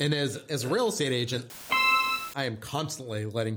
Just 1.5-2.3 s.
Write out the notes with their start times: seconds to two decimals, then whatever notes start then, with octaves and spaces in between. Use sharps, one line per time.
1.72 C6 E6